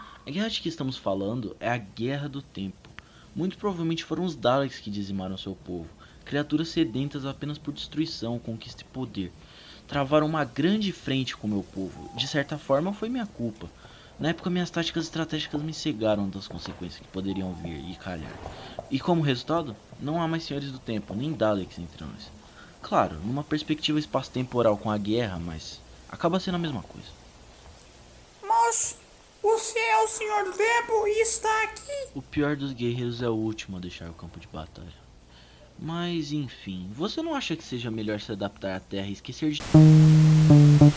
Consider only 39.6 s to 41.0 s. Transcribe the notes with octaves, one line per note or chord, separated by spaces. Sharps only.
D#3
D3
D3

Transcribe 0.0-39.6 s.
A guerra de que estamos falando é a Guerra do Tempo. Muito provavelmente foram os Daleks que dizimaram seu povo. Criaturas sedentas apenas por destruição, conquista e poder. Travaram uma grande frente com meu povo. De certa forma foi minha culpa. Na época minhas táticas estratégicas me cegaram das consequências que poderiam vir e calhar. E como resultado, não há mais Senhores do Tempo, nem Daleks entre nós. Claro, numa perspectiva espaço-temporal com a guerra, mas acaba sendo a mesma coisa. Mas você é o Senhor do Tempo e está aqui. O pior dos guerreiros é o último a deixar o campo de batalha. Mas enfim, você não acha que seja melhor se adaptar à Terra e esquecer de